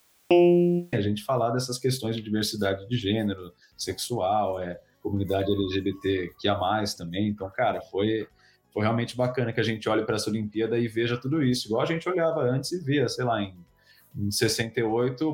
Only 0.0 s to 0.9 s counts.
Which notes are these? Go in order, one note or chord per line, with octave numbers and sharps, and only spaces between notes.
F3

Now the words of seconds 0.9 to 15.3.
a gente falar dessas questões de diversidade de gênero, sexual, é, comunidade LGBT que a mais também. Então, cara, foi, foi realmente bacana que a gente olhe para essa Olimpíada e veja tudo isso, igual a gente olhava antes e via, sei lá, em em 68,